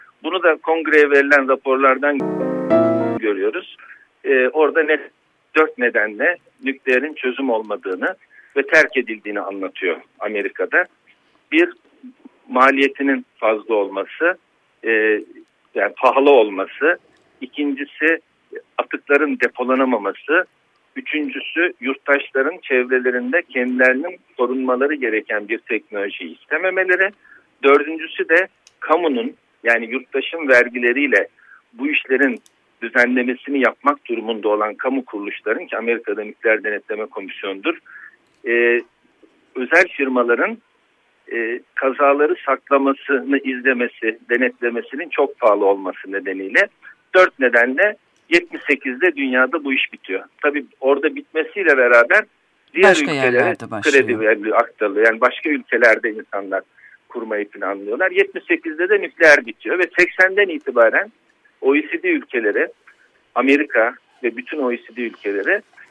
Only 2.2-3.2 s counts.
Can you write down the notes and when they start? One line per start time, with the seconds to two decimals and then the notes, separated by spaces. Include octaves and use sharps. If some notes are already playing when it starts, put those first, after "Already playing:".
Already playing: D#3 F#3 A3 D#4 D#5
2.40 C4
2.70 A#2 E4 E5
3.00 A#3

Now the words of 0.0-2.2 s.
Bunu da kongreye verilen raporlardan